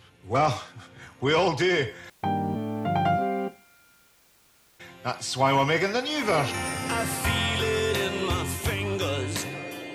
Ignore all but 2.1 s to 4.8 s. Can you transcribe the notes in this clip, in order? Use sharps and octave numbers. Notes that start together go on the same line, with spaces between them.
G2 D#3 G3 A#3 D4 G5
A2 A3 D4
G2 D3 F3 F5
G5
F5
G3 C4 G4